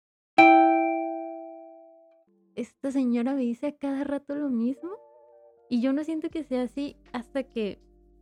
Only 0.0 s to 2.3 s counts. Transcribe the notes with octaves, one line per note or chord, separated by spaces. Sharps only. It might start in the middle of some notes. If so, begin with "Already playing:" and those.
E4 G5